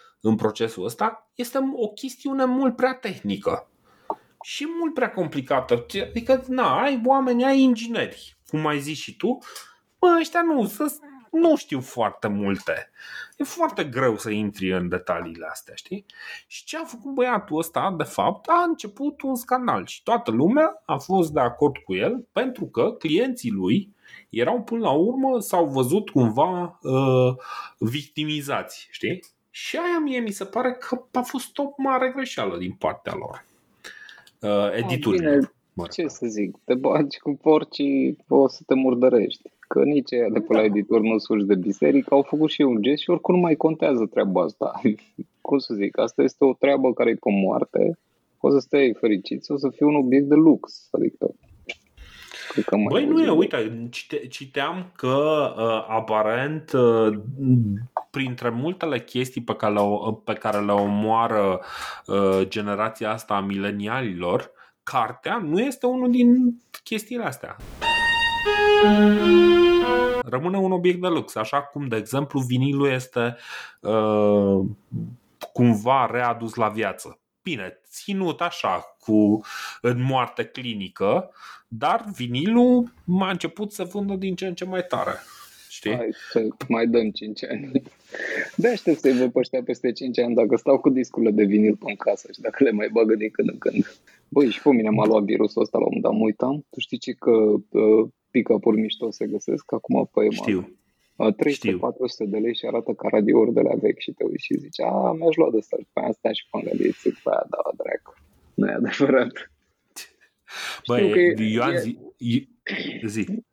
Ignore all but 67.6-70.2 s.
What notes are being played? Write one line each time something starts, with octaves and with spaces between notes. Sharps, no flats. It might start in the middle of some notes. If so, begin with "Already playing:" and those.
A#5
G#4
G#3
F4
B3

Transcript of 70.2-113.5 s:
Rămâne un obiect de lux, așa cum, de exemplu, vinilul este uh, cumva readus la viață. Bine, ținut așa, cu în moarte clinică, dar vinilul a început să vândă din ce în ce mai tare. Știi? Hai să mai dăm 5 ani. De aștept să-i văd pe ăștia peste 5 ani dacă stau cu discurile de vinil pe casă și dacă le mai bagă din când în când. Băi, și pe mine m-a luat virusul ăsta la un dat, mă uitam. Tu știi ce că uh, pick-up-uri mișto se găsesc acum pe Știu. 300-400 de lei și arată ca radiouri de la vechi și te uiți și zici, a, mi-aș lua de asta și pe aia stai și pe și zic, pe aia, da, dracu, nu e adevărat. Băi, Ioan e, zi, zi.